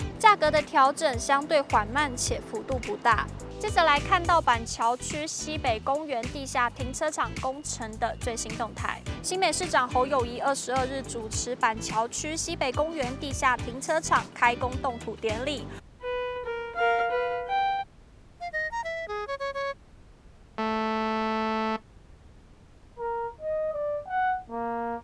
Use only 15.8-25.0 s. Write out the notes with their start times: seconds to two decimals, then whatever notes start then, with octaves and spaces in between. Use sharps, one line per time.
16.02 B4
16.45 A#4
16.75 A#4 F5
17.11 B4 F5
17.48 G5
18.41 F5
18.53 D#5
18.71 A#5
18.84 E5
19.08 G#4
19.27 C#5
19.40 C#5
19.54 C#5
20.58 A3
22.99 A#4
23.41 D#5
23.73 D5
24.08 F#5
24.50 A#3